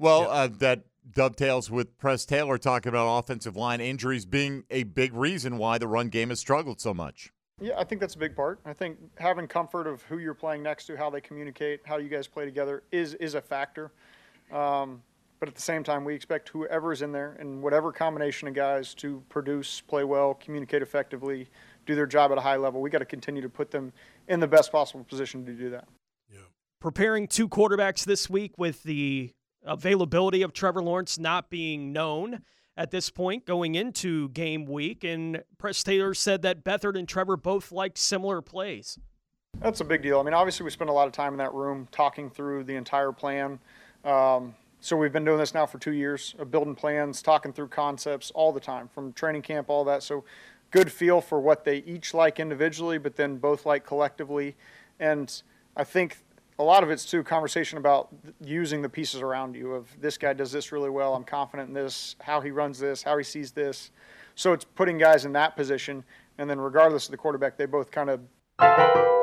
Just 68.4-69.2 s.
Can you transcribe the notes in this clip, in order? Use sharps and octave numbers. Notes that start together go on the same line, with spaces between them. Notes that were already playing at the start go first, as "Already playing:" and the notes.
A4 E5 F5 G#5 C6 E6
A#4 B4 F5 G5 B5
G4 B5